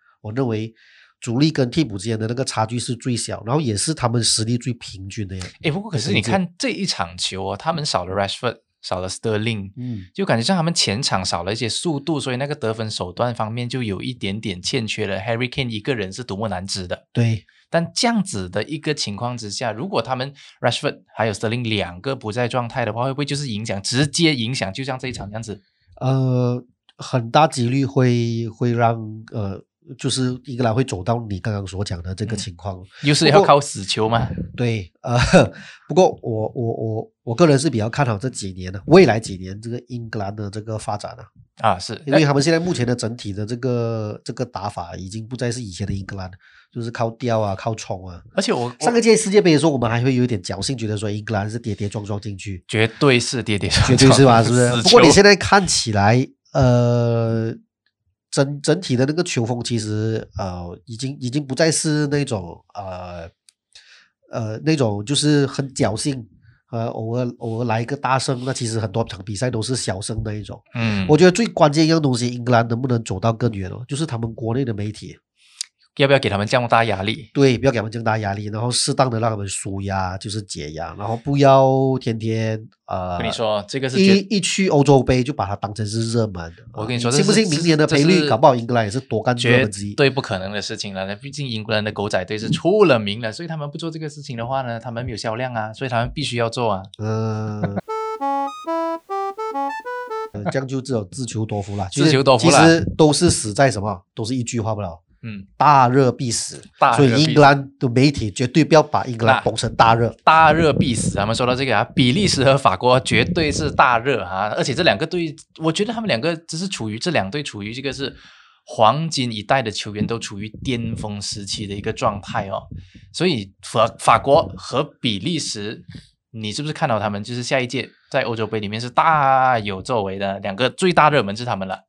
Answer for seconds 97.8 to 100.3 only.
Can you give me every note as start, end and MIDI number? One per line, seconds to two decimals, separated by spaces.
97.88 98.15 69
98.21 98.46 61
98.47 98.64 87
98.67 98.95 64
99.10 99.30 67
99.38 99.51 69
99.54 99.68 61
99.69 99.79 81
99.85 100.07 71
100.10 100.25 69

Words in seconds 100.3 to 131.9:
这样就只有自求多福了。自求多福了其实都是死在什么？都是一句话不了，嗯，大热必死。所以大热必英格兰的媒体绝对不要把英格兰那捧成大热。大热必死。咱们说到这个啊，比利时和法国绝对是大热啊，而且这两个队，我觉得他们两个只是处于这两队处于这个是黄金一代的球员都处于巅峰时期的一个状态哦。所以法法国和比利时，你是不是看到他们就是下一届在欧洲杯里面是大有作为的两个最大热门是他们了？